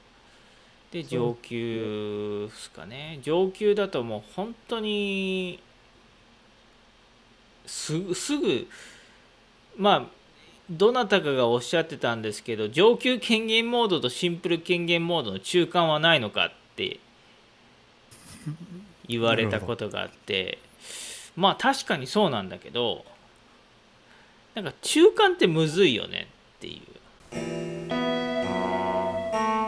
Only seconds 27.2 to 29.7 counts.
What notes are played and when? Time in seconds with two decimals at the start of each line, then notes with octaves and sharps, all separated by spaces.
27.32 A#2 E3 G3
27.91 B3 E5
28.43 F#2 A#2
29.33 A3 A#3 A#4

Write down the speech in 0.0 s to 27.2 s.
で上級ですかね。上級だともう本当にすぐすぐまあどなたかがおっしゃってたんですけど上級権限モードとシンプル権限モードの中間はないのかって言われたことがあってまあ確かにそうなんだけどなんか中間ってむずいよねってい